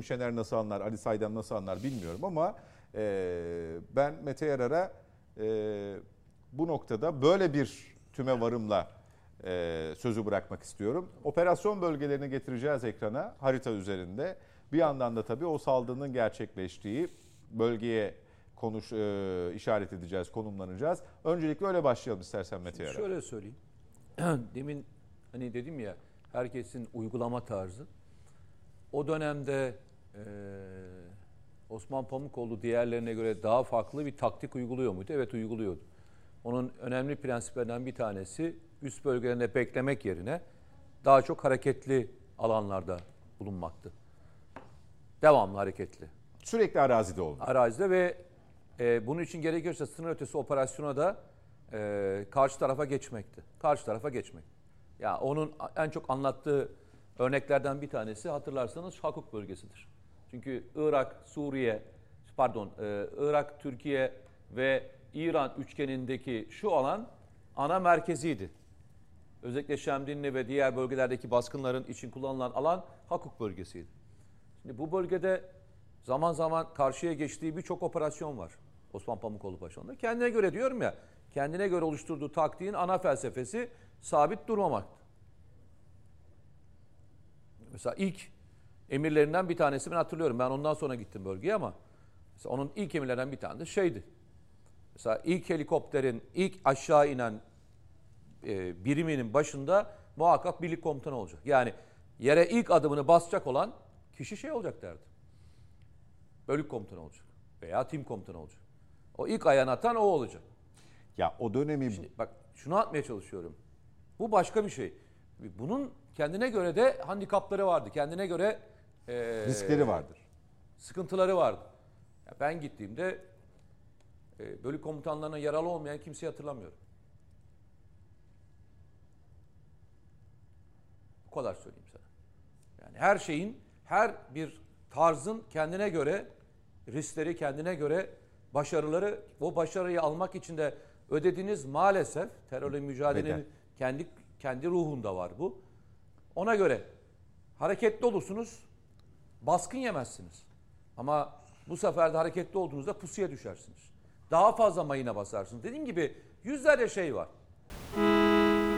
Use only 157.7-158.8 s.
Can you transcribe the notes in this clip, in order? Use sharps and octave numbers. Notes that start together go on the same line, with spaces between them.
G#3 E4